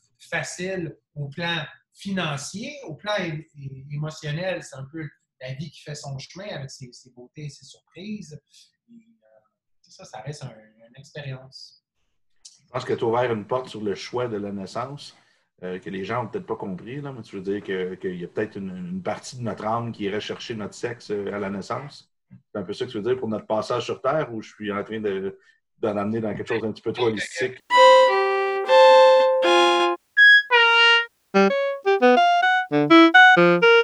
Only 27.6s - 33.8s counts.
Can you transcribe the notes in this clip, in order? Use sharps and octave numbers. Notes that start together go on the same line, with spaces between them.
C5 B5
G4
C5 A5
F4 G#5
G#6
A#4
G3
C#5
G4
B3
F5
F#5
D3
E4
F#5
F3
A#4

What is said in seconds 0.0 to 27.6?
facile au plan financier. Au plan émotionnel, c'est un peu la vie qui fait son chemin avec ses, beautés et ses surprises. Euh, ça, ça reste une expérience. Pense que tu as ouvert une porte sur le choix de la naissance. Euh, que les gens n'ont peut-être pas compris, là, mais tu veux dire qu'il y a peut-être une, partie de notre âme qui irait chercher notre sexe euh, à la naissance? C'est un peu ça que tu veux dire pour notre passage sur Terre, ou je suis en train d'en amener dans quelque chose d'un petit peu trop holistique?